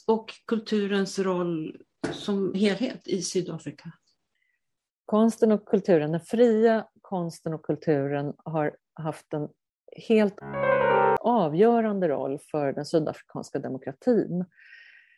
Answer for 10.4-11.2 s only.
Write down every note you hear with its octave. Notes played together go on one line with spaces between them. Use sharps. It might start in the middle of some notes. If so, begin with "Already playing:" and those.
Already playing: C#2
C#5
C5
B4
A#4
G4 A4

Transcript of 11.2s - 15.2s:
avgörande roll för den sydafrikanska demokratin.